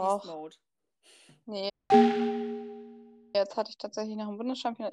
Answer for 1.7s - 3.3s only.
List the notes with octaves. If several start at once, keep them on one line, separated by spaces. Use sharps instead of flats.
A#3 G#4 G5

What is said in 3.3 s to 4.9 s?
jetzt hatte ich tatsächlich nach dem Bundeschampionat,